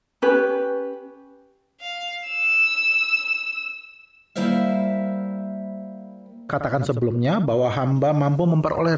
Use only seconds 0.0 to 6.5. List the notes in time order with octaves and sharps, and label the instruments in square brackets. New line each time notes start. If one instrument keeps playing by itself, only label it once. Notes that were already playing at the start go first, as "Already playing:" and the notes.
[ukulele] C#4 G4 B4
[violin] F5
E6
[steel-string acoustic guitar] G3 A#3 E4 C5 E5 F5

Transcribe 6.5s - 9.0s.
katakan sebelumnya bahwa hamba mampu memperoleh